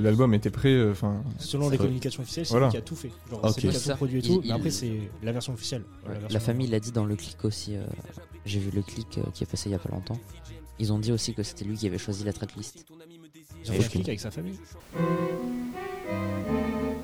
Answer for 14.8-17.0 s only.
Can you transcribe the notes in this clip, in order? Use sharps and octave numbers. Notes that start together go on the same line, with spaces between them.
C3 E3 F3 F#4 C5
B3
F#4 G4
G2 E4 C5 D#5
D#2 A3 C4 A4 D#5